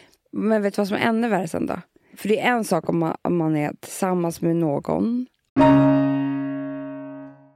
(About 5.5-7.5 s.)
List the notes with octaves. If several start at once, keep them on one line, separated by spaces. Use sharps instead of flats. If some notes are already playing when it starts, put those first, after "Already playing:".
C#3 C#4 D#5 A#5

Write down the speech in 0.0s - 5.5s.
Men vet du vad som är ännu värre sen då? För det är en sak om man, om man är tillsammans med någon